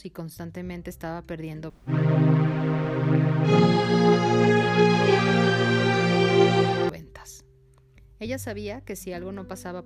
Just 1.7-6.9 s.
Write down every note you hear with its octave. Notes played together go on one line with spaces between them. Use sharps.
C3 D#3
A#2 F3 G#4 G#5
A#2 F3 G4 G5
G4 G5
G4 G5
F3